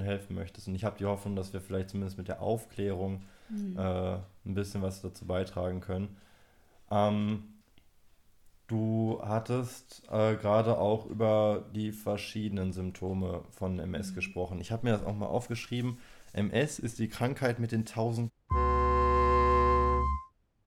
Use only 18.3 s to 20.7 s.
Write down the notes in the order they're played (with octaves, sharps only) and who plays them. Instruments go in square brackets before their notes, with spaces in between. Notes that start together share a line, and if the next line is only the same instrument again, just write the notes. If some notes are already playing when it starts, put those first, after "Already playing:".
[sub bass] C#2 [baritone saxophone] B2 [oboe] C6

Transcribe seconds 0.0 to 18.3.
helfen möchtest. Und ich habe die Hoffnung, dass wir vielleicht zumindest mit der Aufklärung Mhm. äh, ein bisschen was dazu beitragen können. Ähm, du hattest äh, gerade auch über die verschiedenen Symptome von MS Mhm. gesprochen. Ich habe mir das auch mal aufgeschrieben. MS ist die Krankheit mit den tausend